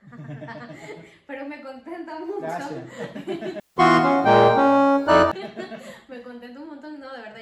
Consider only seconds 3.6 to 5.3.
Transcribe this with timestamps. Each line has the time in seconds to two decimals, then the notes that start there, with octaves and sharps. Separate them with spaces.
3.79 E3 B3 F4 F#4 C6 C#6
4.03 C#4
4.25 A#2 G#3 A#3 G5
4.57 C#4
5.08 F2 D#4 E4 D5 F#6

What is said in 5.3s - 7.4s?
me contenta un montón, no, de verdad.